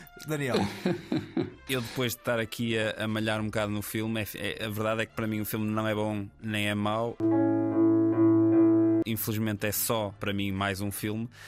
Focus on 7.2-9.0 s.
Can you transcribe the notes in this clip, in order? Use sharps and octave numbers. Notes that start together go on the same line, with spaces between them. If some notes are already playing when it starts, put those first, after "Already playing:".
Already playing: A2
C#4
A2
A2
A2